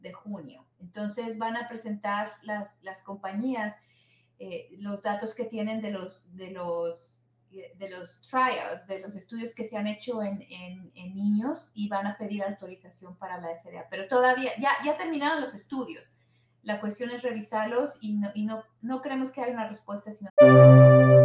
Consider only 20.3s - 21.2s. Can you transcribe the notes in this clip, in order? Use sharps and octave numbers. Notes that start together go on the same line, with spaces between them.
C3 D5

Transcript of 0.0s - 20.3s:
junio. Entonces van a presentar las, compañías eh, los datos que tienen de los, de, los, de los trials, de los estudios que se han hecho en, niños y van a pedir autorización para la FDA. Pero todavía, ya, ya terminaron los estudios. La cuestión es revisarlos y no, y no, no creemos que haya una respuesta sino